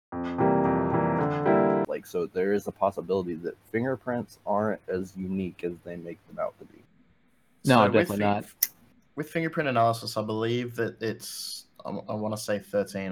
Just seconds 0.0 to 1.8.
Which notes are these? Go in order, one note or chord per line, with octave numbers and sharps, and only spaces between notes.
F2
C3 E3 G3 A#3
F2
C3 E3 G3 A#3
D3
G3 A#3 E4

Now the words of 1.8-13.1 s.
Like so there is a possibility that fingerprints aren't as unique as they make them out to be. No, So definitely with, not. With fingerprint analysis, I believe that it's I, I want to say 13.